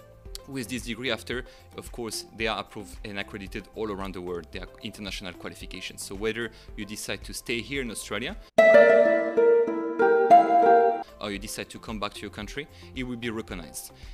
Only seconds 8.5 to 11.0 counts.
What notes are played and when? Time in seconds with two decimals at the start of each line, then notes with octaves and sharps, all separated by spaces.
8.58 E5
8.73 A#4 D5
8.89 E5
9.05 E4
9.37 A#4
9.67 E4
9.99 G4 A#4
10.30 E4 F5
10.62 G4 A#4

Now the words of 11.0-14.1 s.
or you decide to come back to your country, it will be recognized.